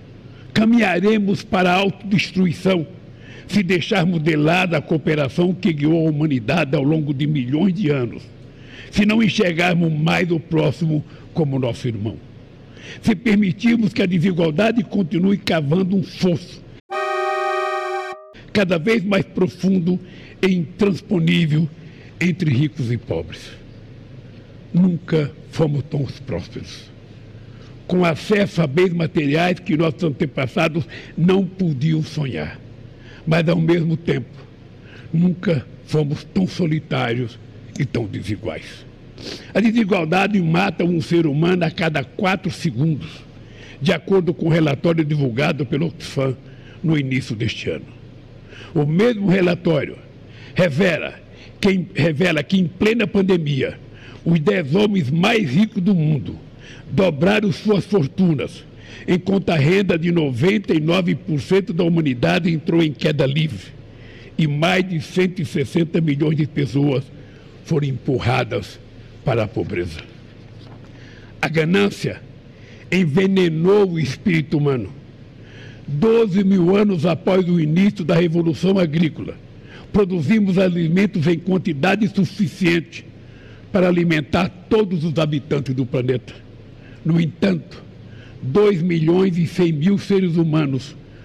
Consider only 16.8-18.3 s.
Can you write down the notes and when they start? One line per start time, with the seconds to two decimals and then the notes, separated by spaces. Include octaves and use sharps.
16.91 F#4 G4 D#5 G5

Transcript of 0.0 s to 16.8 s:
Caminharemos para a autodestruição se deixarmos de lado a cooperação que guiou a humanidade ao longo de milhões de anos, se não enxergarmos mais o próximo como nosso irmão, se permitirmos que a desigualdade continue cavando um fosso